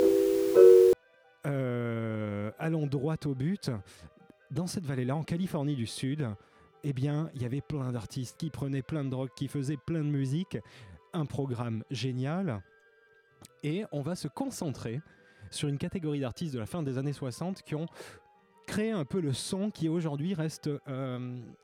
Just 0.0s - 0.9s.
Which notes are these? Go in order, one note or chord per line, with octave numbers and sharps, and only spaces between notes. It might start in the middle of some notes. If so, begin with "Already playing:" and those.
Already playing: E4 G4 B4
F#4 A#4 C#5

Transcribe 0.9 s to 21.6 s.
Euh, allons droit au but. Dans cette vallée-là, en Californie du Sud, eh bien, il y avait plein d'artistes qui prenaient plein de drogue, qui faisaient plein de musique. Un programme génial. Et on va se concentrer sur une catégorie d'artistes de la fin des années 60 qui ont créé un peu le son qui aujourd'hui reste, euh,